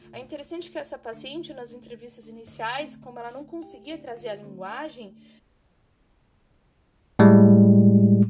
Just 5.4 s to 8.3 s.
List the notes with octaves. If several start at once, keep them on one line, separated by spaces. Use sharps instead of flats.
A2 G3 G#3